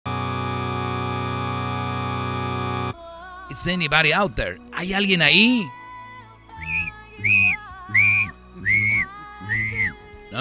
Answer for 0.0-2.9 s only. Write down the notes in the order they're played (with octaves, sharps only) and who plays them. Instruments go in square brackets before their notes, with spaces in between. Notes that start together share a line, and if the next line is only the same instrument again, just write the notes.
[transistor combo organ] F#2 B2 G#4 D6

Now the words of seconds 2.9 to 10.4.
¿Is anybody out there? ¿Hay alguien ahí? ¿No?